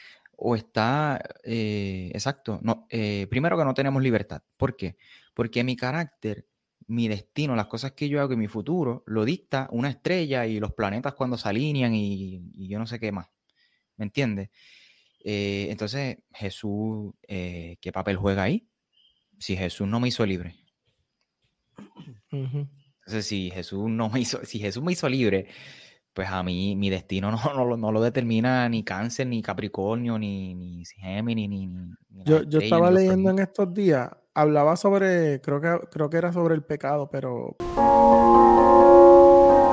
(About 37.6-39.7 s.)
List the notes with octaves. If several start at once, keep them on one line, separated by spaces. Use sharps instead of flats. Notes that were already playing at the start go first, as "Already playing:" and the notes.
Already playing: F4
A#3 C#4
C#4 F4
C4 D#4
C#4 F4
C#4 F4
C4 D#4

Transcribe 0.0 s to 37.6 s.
o está, eh, exacto, no, eh, primero que no tenemos libertad. ¿Por qué? Porque mi carácter, mi destino, las cosas que yo hago y mi futuro, lo dicta una estrella y los planetas cuando se alinean y, yo no sé qué más. ¿Me entiendes? Eh, entonces, Jesús, ¿qué papel juega ahí? Si Jesús no me hizo libre. Entonces, si Jesús no me hizo, si Jesús me hizo libre, pues a mí mi destino no, no, lo determina ni cáncer, ni Capricornio, ni, ni Géminis, ni, ni, Yo, yo estaba leyendo en estos días, hablaba sobre, creo que, creo que era sobre el pecado, pero,